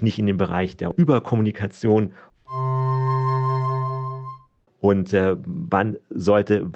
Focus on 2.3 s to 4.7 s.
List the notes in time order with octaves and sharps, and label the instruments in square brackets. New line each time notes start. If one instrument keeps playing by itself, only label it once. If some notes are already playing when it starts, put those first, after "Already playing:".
[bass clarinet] C3 [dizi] C6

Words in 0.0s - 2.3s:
nicht in dem Bereich der Überkommunikation